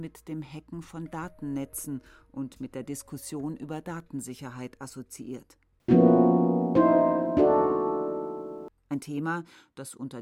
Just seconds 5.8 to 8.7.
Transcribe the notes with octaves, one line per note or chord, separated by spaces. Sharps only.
F3 A#3 B3 C#4 E4 F#4
D#4 E4 C5
D4 F#4 A4